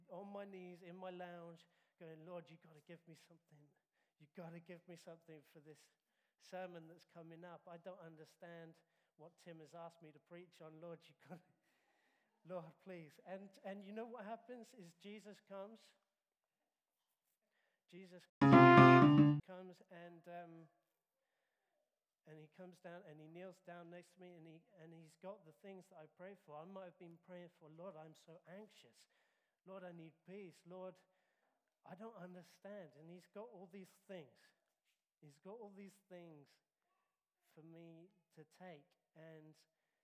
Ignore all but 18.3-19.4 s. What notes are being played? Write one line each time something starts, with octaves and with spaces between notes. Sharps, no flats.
C#3
C3 F4
C3
D3
D3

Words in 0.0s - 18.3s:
on my knees in my lounge going, Lord, you've got to give me something. You've got to give me something for this sermon that's coming up. I don't understand what Tim has asked me to preach on. Lord, you got Lord, please. And, and you know what happens is Jesus comes. Jesus